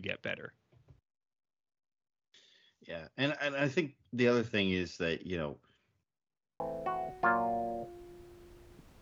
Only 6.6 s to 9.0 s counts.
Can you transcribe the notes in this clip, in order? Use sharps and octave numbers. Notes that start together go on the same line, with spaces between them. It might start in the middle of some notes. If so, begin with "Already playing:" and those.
Already playing: E3 A3 C4
F#4
A#2 F#3 A#3 F4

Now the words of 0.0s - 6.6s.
get better. Yeah, and and I think the other thing is that you know